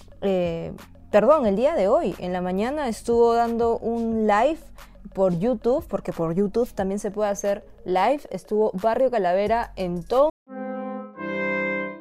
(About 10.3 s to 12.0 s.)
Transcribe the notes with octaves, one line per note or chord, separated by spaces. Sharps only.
G#3 B3 C4
G2 E3 D4 B4 C5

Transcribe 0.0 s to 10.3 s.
eh, perdón, el día de hoy, en la mañana estuvo dando un live por YouTube, porque por YouTube también se puede hacer live, estuvo Barrio Calavera en todo